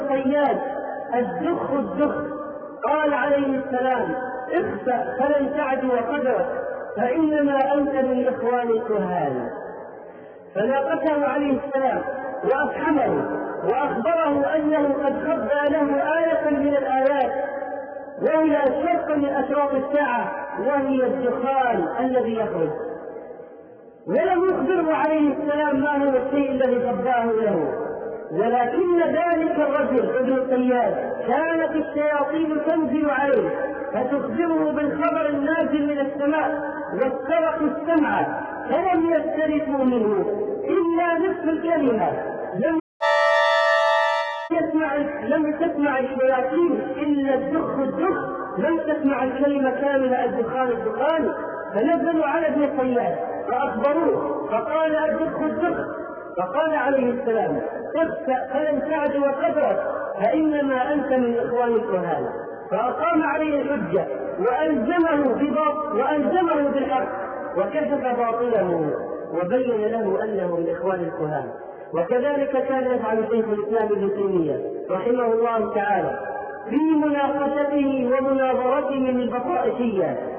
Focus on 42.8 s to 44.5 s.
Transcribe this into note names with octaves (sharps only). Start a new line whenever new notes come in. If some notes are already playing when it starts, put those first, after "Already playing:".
D5 E5 A5 A#5